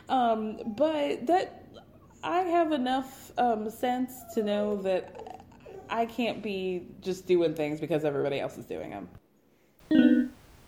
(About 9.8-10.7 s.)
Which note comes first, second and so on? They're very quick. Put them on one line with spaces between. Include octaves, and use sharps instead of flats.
D#4 C4 B3 D4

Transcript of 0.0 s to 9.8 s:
Um, but that I have enough um, sense to know that I can't be just doing things because everybody else is doing them.